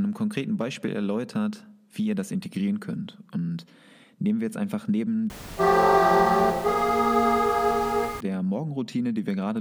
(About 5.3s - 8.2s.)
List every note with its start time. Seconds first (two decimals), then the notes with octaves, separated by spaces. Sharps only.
5.59 F3 F#3 A3 G4
6.64 A#3 G#4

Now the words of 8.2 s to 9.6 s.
der Morgenroutine, die wir gerade